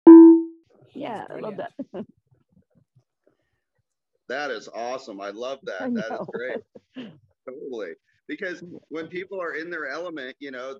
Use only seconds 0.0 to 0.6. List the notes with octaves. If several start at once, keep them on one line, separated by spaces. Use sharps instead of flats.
E4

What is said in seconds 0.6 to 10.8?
Yeah, I love that. That is awesome. I love I that. That is great. Totally. Because when people are in their element, you know,